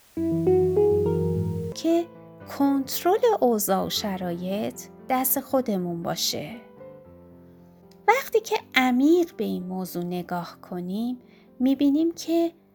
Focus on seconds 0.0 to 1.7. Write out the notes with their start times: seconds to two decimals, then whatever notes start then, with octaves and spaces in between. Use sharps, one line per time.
0.17 F#2 E4
0.32 E3
0.47 F#2 F#4
0.61 E3
0.77 E3 G#4
0.91 F#2
1.06 E3 A#4
1.21 F#2
1.36 G#2